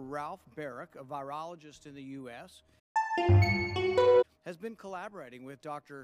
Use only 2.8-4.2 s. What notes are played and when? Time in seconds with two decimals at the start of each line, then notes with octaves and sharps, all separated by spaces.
2.96 A5
3.17 F4
3.29 G2
3.42 C#7
3.76 F#4
3.97 B4